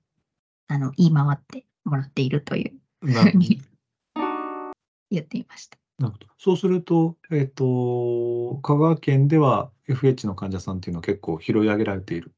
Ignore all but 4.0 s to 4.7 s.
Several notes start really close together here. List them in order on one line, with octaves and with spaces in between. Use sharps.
D#4 D4 F#4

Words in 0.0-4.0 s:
あの、言い回ってもらっているというふうに